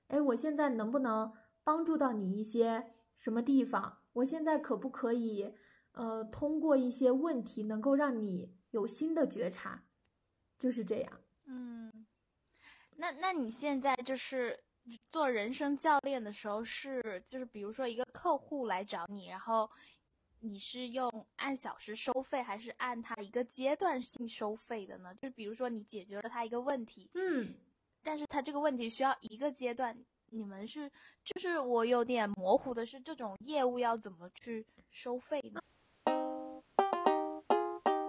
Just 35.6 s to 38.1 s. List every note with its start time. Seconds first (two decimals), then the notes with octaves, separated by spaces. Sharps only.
36.07 C4 D#4
36.79 G4
36.93 F4
37.06 D#4 G4
37.50 F4 G#4
37.86 D#4 G4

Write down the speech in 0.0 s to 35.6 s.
哎，我现在能不能帮助到你一些什么地方？我现在可不可以，呃，通过一些问题能够让你有新的觉察？就是这样。嗯，那那你现在就是。做人生教练的时候是，就是比如说一个客户来找你，然后你是用按小时收费，还是按他一个阶段性收费的呢？就是比如说你解决了他一个问题，嗯，但是他这个问题需要一个阶段，你们是，就是我有点模糊的是这种业务要怎么去收费呢？